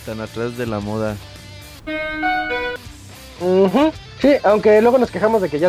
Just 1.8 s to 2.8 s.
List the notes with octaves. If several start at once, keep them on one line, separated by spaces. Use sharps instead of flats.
D#4
F#5
B4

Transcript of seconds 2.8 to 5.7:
Ujú. Sí, aunque luego nos quejamos de que ya